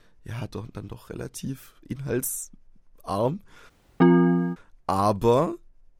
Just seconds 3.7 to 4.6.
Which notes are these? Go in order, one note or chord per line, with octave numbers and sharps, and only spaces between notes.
F3 C4 F4